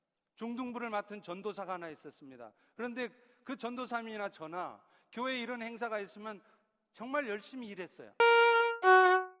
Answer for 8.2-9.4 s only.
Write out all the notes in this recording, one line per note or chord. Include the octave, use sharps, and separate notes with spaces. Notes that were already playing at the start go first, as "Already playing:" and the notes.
Already playing: A#4
F#4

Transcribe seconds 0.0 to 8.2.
중등부를 맡은 전도사가 하나 있었습니다. 그런데 그 전도사님이나 저나 교회에 이런 행사가 있으면 정말 열심히 일했어요.